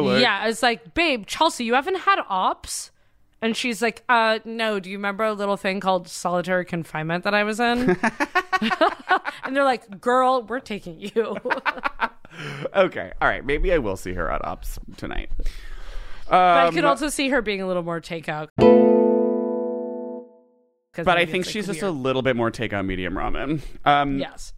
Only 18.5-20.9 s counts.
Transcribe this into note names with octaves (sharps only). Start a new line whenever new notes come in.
A3 B3 F4 F#4 A4 B4